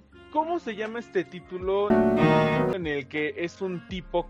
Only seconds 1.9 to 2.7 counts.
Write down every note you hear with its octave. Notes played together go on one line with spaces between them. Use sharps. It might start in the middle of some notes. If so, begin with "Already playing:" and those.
Already playing: A#2 F#3 A3 D4 F#4
D#3 D#4
F#3 B3